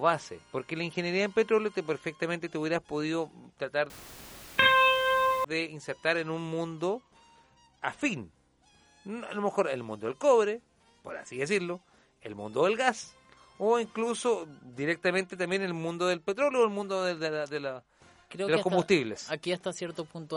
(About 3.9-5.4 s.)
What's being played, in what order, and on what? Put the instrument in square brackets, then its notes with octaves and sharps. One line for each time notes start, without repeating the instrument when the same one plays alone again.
[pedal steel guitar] C5